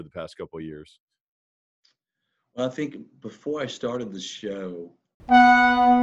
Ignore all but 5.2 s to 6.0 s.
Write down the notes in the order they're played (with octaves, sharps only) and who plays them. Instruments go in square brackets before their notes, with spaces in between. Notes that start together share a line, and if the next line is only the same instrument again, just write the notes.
[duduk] B3 [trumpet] F#5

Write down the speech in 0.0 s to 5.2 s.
the past couple of years? Well, I think before I started the show,